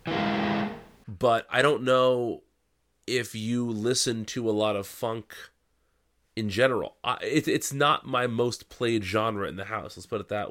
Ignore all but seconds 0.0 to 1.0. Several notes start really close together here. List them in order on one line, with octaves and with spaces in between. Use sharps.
E3 A#3 G#3